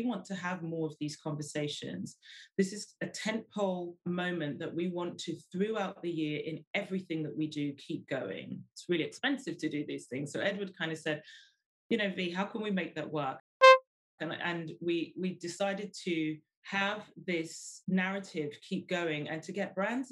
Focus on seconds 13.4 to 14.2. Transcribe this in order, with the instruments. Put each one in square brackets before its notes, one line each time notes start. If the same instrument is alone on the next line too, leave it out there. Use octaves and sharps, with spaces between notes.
[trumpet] C5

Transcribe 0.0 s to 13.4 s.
want to have more of these conversations. This is a tentpole moment that we want to, throughout the year, in everything that we do, keep going. It's really expensive to do these things. So Edward kind of said, you know, V, how can we make that work?